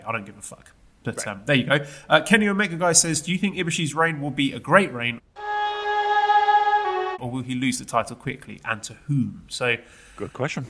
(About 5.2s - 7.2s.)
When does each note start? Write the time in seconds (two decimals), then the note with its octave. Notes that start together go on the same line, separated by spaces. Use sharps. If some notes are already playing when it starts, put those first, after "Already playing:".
5.42 G#4
6.84 F#4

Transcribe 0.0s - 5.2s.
I don't give a fuck. But right. um, there you go. Uh, Kenny Omega Guy says, "Do you think Ibushi's reign will be a great reign,